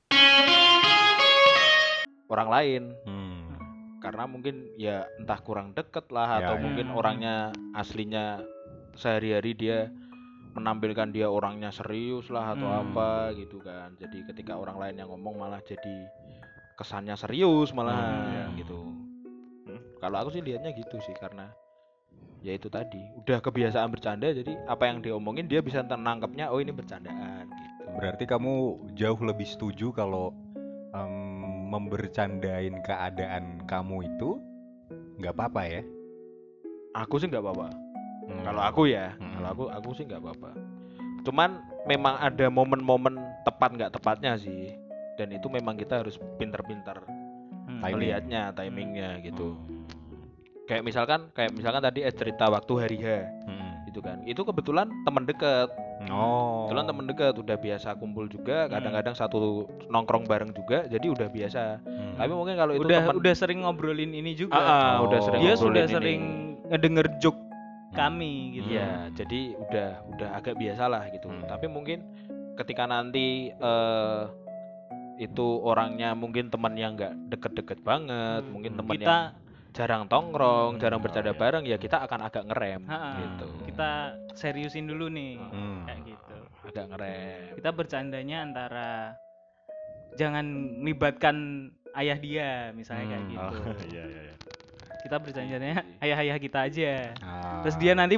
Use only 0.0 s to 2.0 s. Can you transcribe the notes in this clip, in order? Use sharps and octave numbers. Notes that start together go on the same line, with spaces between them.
C#4
F4
G#4
C#5
C#5
D#5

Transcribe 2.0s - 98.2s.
orang lain Hmm. karena mungkin ya entah kurang deket lah Ya, atau ya. mungkin Hmm. orangnya aslinya sehari-hari dia menampilkan dia orangnya serius lah atau Hmm. apa gitu kan jadi ketika orang lain yang ngomong malah jadi kesannya serius malah Hmm. gitu kalau aku sih lihatnya gitu sih karena ya itu tadi udah kebiasaan bercanda jadi apa yang diomongin dia bisa nangkepnya oh ini bercandaan gitu Berarti kamu jauh lebih setuju kalau em, membercandain keadaan kamu itu nggak apa-apa ya? aku sih nggak apa-apa Hmm. Kalau aku ya, Hmm. kalau aku aku sih nggak apa-apa. Cuman memang ada momen-momen tepat nggak tepatnya sih. Dan itu memang kita harus pinter-pinter Hmm. Melihatnya, timingnya gitu. Hmm. Kayak misalkan, kayak misalkan tadi es cerita waktu hari H, Hmm. gitu kan. Itu kebetulan teman dekat, Oh. kebetulan teman dekat udah biasa kumpul juga. Hmm. Kadang-kadang satu nongkrong bareng juga, jadi udah biasa. Hmm. Tapi mungkin kalau itu udah teman udah sering ngobrolin ini juga. Ah, ah, Oh. udah sering Dia ngobrolin sudah ini. sering ngedenger joke Hmm. Kami gitu. Iya, jadi udah udah agak biasa lah gitu. Hmm. Tapi mungkin ketika nanti eh itu orangnya mungkin teman yang nggak deket-deket banget, Hmm. mungkin teman kita yang jarang tongkrong, Hmm, jarang bercanda iya. bareng, ya kita akan agak ngerem Ha-ha. gitu. kita seriusin dulu nih Hmm. kayak gitu. Agak ngerem. Kita bercandanya antara jangan melibatkan ayah dia misalnya kayak Hmm. gitu. Oh, iya iya iya. Kita bercandanya ayah-ayah kita aja. Ah. Terus dia nanti